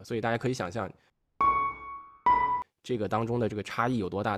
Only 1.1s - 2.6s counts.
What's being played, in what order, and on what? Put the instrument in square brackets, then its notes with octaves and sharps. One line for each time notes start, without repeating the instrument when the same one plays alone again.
[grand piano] C#6
B5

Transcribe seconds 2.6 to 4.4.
这个当中的这个差异有多大？